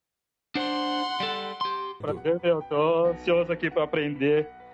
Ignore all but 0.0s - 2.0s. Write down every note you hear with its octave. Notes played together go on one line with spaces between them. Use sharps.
D4 C5 F#5 C6
G3 A4
G4 C6